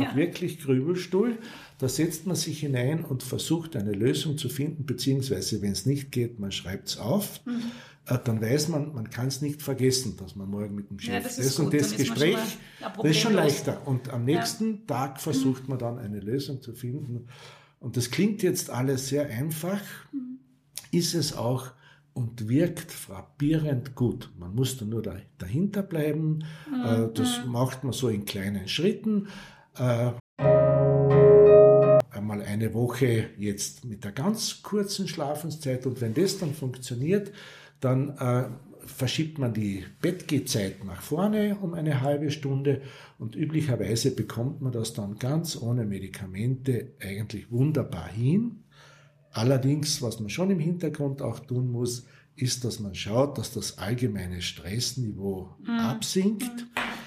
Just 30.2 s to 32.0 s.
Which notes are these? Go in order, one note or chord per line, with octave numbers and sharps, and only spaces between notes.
E2 C#3 G#3 C4 D#5
E2 C#3 G#3 C4 C5
D#5
F#3 C4 D#5